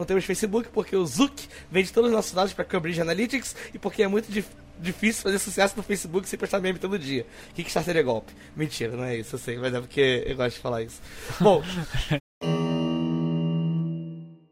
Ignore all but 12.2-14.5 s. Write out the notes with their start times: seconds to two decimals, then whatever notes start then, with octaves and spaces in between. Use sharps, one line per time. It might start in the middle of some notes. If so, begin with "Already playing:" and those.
12.42 E2 D#3